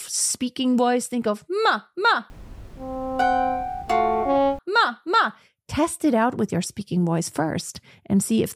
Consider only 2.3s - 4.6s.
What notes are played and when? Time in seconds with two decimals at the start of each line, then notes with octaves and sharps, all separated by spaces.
2.78 C4
3.19 F#5 G5
3.89 A3 F4 F#4
4.25 C#4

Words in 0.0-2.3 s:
speaking voice, think of ma, ma,